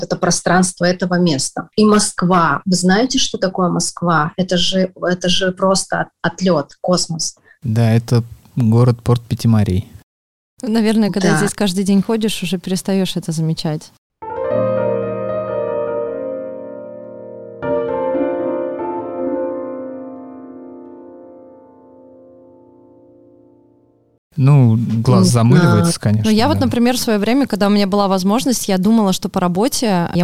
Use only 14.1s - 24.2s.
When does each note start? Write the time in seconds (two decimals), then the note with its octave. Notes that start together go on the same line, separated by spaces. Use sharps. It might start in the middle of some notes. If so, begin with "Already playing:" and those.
14.22 A4
14.30 A#4
14.36 C5
14.44 D5
14.50 A#2 G3 C5 D#5
14.77 A#4 D5
15.02 C5 D#5
15.28 C5 D#5
15.48 A#4 D5
15.67 A#4 D5
15.87 A#4 D5
16.07 C5 D#5
17.62 C3 F3 A#4 D5
17.88 A4 C5
18.14 D4 F4
18.40 C4 D#4
18.79 F4 A4
18.98 F4 A4
19.18 C4
19.27 D4
19.36 C4